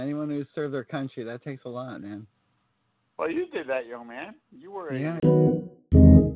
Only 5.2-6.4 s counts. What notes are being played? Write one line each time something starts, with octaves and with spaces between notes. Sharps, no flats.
D#3 F#3 B3
E2 C3 D#3 G#3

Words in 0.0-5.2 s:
Anyone who served their country, that takes a lot, man. Well, you did that, young man. You were a Yeah.